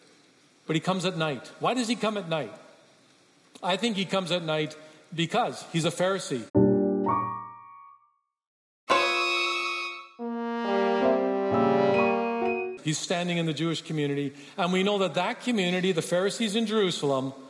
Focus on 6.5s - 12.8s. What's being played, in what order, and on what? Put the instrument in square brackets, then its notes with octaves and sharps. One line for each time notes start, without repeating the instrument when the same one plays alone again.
[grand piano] A#2 G3 D4
A#5 C#6 D6
[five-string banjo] F4 B4 C#5 [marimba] C6 [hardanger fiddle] C#6 D#6 [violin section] E6
[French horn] A#3
[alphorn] G3
[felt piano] C4 C5 E5
[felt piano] A#1 E6 [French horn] C#3
[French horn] A#3 [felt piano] C#6 D#7
[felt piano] F#4 D#7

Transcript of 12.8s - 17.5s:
He's standing in the Jewish community. And we know that that community, the Pharisees in Jerusalem,